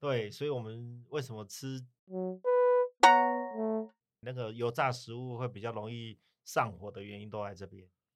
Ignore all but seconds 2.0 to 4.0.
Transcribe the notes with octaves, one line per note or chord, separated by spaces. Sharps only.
F#3
B4
B3 C#5 F#5 A#5
A3